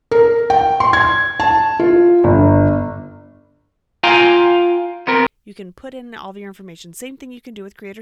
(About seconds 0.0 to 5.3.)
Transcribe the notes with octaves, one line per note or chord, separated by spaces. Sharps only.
A#4
G5
C6
G#6
A5
F4
G1
F4 F5 G5 G#5 A#5
B3 C4 A#4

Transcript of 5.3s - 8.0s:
you can put in all of your information same thing you can do with creator